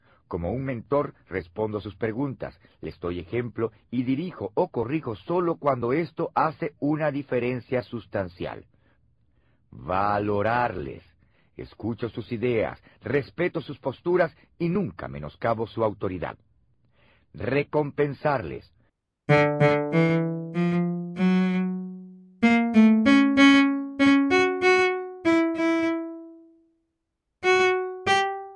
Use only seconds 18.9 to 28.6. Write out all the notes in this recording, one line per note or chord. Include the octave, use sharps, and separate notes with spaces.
D3
D3
E3
F3
F#3
A#3
A3
C#4
C#4
C#4
F#4
F#4
E4
E4
F#4
G4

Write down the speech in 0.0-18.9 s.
Como un mentor respondo sus preguntas, les doy ejemplo y dirijo o corrijo solo cuando esto hace una diferencia sustancial. Valorarles. Escucho sus ideas, respeto sus posturas y nunca menoscabo su autoridad. Recompensarles.